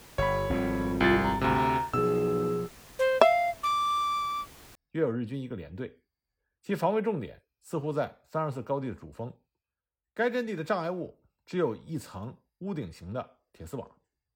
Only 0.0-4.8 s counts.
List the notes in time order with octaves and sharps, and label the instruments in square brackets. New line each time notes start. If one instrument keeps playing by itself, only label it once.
[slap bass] G1 [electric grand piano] C#5 B5
[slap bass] G#1 G3 [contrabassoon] F2
[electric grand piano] C2 A6 [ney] F4
[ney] A#5
[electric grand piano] D2 C3 [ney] A#5
[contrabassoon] B1 [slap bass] B2 F3 [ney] G#4 [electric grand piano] E6
[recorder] C5
[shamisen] E5 [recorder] F5
[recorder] D6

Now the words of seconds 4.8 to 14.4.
约有日军一个连队，其防卫重点似乎在三十四高地的主峰。该阵地的障碍物只有一层屋顶型的铁丝网，